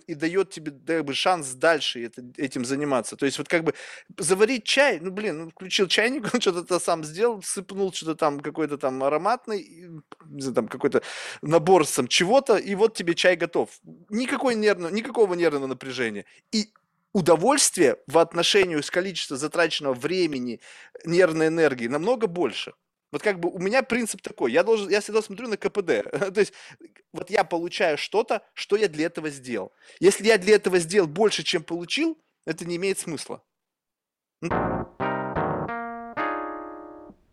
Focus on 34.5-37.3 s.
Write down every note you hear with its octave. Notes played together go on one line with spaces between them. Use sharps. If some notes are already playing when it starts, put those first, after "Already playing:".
A#1 G#2 D#3 F#3 C4 D4
C3 G3 D#4 A#4
E2 A2 D3 D#3 F#3
A#3
D4 D#4 F4 G#4 C#5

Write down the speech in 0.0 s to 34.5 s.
и дает тебе как бы, шанс дальше это, этим заниматься. То есть вот как бы заварить чай, ну блин, ну, включил чайник, он что-то сам сделал, сыпнул что-то там какой-то там ароматный, не знаю, там какой-то набор там чего-то, и вот тебе чай готов. Никакой нервного, никакого нервного напряжения. И удовольствие в отношении с количеством затраченного времени, нервной энергии намного больше. Вот как бы у меня принцип такой, я должен, я всегда смотрю на КПД. То есть вот я получаю что-то, что я для этого сделал. Если я для этого сделал больше, чем получил, это не имеет смысла. Ну,